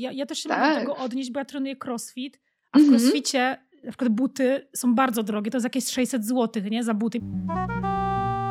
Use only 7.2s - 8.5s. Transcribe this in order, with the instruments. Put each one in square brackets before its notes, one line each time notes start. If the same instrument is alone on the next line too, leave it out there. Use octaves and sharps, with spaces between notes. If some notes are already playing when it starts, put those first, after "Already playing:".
Already playing: [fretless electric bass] G2
F#3
[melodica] E4
[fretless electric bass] B1 [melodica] F#4
[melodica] A#4
[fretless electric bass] F#3
[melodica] G4
[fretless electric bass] B1
A#2